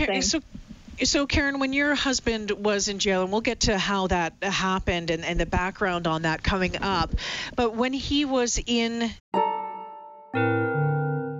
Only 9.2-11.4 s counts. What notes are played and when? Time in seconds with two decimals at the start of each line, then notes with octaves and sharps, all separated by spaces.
9.34 A4 D5 A#5
10.34 A2 C4 A#4 B4
10.74 D3